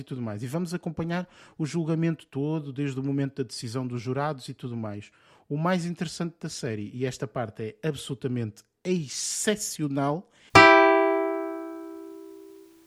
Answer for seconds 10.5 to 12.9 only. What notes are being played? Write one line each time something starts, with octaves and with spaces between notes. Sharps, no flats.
E4 G4